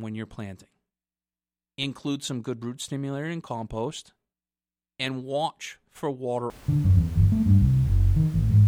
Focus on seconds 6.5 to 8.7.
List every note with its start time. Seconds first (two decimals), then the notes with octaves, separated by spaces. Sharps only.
6.68 D3
6.84 F#2
6.96 E2
7.15 G1
7.32 A3
7.46 G2
7.61 C2
7.87 F#1
8.16 D#3
8.34 A1
8.49 G#2